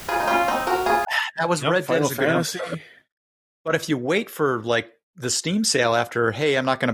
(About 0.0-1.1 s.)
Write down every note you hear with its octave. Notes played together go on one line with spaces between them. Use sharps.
F4 G#4
D#4
C#4 F4
C4 D#4
F#4 A#4
F4 G#4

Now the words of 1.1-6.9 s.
That was Yep, Red Dead Final is good Fantasy. But if you wait for like the Steam sale after, hey, I'm not going to